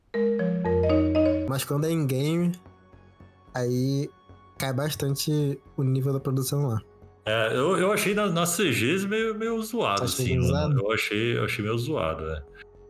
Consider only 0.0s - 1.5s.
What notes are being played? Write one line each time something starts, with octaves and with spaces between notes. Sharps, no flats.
G#3 A#4
F3 C#5
F2 A#4
D#5
D#4 C#5
D#4 D#5
C#5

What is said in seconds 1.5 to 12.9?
mas quando é em game, aí cai bastante o nível da produção lá. É, eu, eu achei nas, nas CGs meio, meio zoado, assim. zoado? Eu achei, eu achei meio zoado, né?